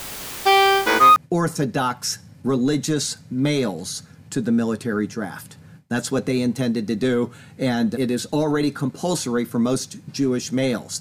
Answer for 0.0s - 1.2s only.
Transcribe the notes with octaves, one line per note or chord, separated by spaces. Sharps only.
G4
D#2 A2 B4
C3 D#6